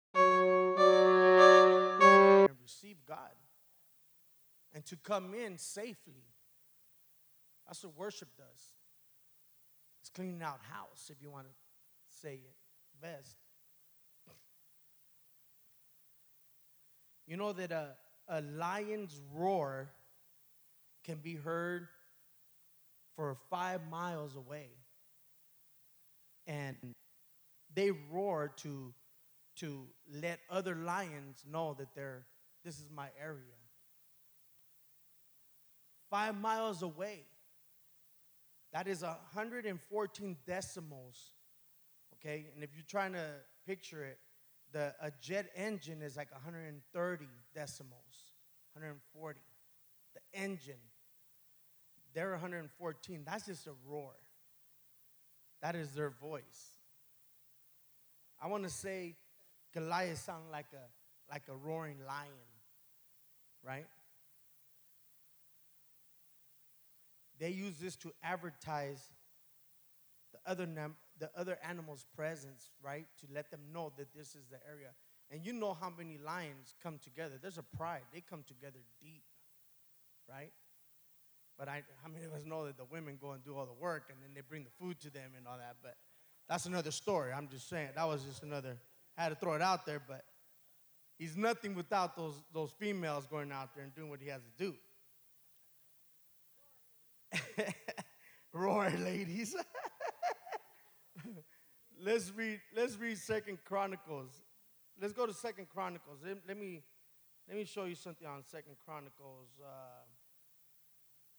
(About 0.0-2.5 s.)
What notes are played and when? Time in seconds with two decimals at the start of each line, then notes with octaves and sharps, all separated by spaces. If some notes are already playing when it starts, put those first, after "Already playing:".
0.16 F#3 C#5
0.77 F#3 D5
1.39 D5
2.00 G3 C#5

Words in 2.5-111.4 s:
and receive God and to come in safely. That's what worship does. It's cleaning out house, if you want to say it best. You know that a, a lion's roar can be heard for five miles away. And they roar to, to let other lions know that they're, this is my area five miles away. That is 114 decimals. Okay, and if you're trying to picture it, the a jet engine is like 130 decimals, 140. The engine, they're 114. That's just a roar. That is their voice. I want to say Goliath sound like a like a roaring lion, right? They use this to advertise the other, nam- the other animal's presence, right? To let them know that this is the area. And you know how many lions come together. There's a pride. They come together deep, right? But I, how many of us know that the women go and do all the work and then they bring the food to them and all that? But that's another story. I'm just saying. That was just another, had to throw it out there, but he's nothing without those, those females going out there and doing what he has to do. Roar, ladies. let's read let's read Second Chronicles. Let's go to Second Chronicles. Let, let, me let me show you something on Second Chronicles uh,